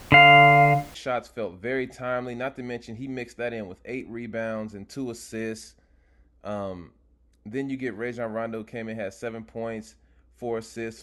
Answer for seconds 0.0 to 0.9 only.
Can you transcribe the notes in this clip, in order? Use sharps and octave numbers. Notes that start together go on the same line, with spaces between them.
D3 F5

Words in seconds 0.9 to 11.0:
shots felt very timely. Not to mention he mixed that in with eight rebounds and two assists. Um, then you get Rajon Rondo came in had seven points, four assists,